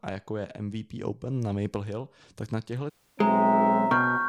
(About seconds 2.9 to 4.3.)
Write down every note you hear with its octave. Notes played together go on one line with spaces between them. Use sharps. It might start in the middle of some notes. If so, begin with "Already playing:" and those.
B1 G#3 C4 E5 A#5
B2 C#6 F6 G6